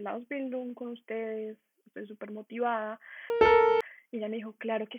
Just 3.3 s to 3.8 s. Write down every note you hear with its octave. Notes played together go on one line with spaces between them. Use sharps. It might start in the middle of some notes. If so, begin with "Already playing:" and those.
Already playing: A#4
A4
A#4